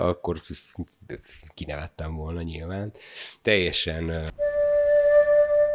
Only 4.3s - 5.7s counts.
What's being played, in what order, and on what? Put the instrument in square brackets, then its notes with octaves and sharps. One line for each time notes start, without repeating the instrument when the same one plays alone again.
[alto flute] D5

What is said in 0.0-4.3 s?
akkor kinevettem volna nyilván. Teljesen